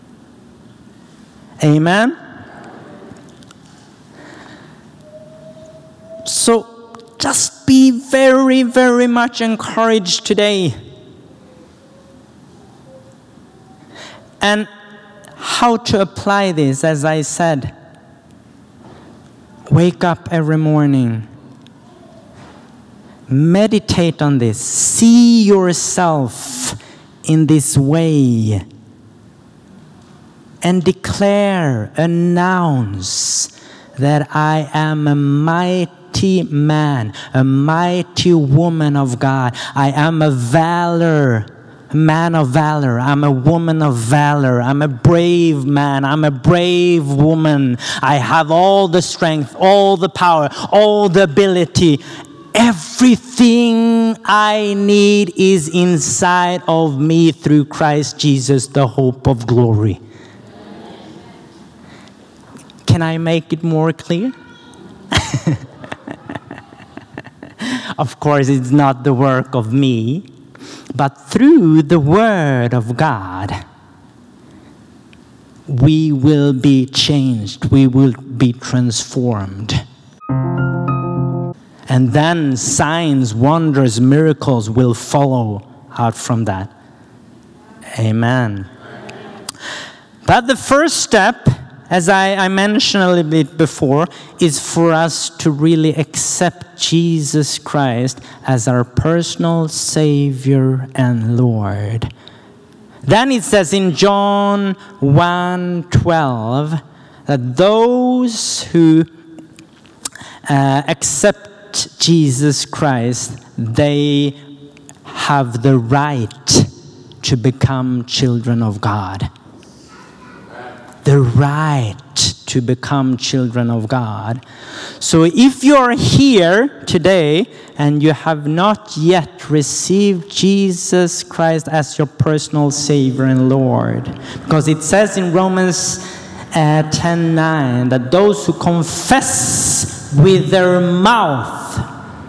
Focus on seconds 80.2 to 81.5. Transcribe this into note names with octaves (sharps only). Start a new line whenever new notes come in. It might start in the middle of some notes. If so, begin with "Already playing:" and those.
Already playing: D#6
C3
F3
C3 F6
F3
C3 D#6
F3
C3
F3